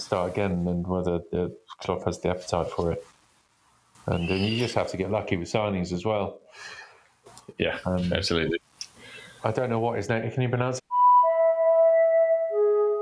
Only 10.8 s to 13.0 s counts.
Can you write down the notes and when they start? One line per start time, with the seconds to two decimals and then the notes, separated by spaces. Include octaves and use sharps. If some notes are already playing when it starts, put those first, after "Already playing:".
10.91 B5
11.22 E5
11.62 E5
12.50 G#4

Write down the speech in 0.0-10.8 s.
start again, and whether the club has the appetite for it. And then you just have to get lucky with signings as well. Yeah, Um, absolutely. I don't know what his name. Can you pronounce